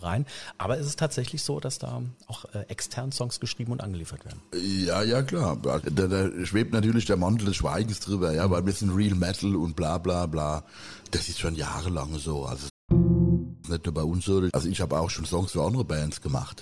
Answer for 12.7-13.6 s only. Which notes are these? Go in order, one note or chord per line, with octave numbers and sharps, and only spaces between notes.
D#2 B2 E3 F3